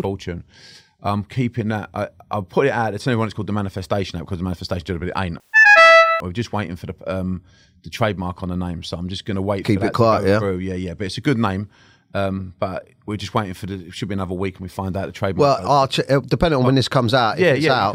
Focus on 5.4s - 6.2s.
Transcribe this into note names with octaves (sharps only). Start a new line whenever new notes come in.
A5
G#5
E5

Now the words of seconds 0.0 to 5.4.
Fortune. I'm keeping that. I, I'll put it out. It's everyone. It's called the Manifestation app because the Manifestation but it ain't.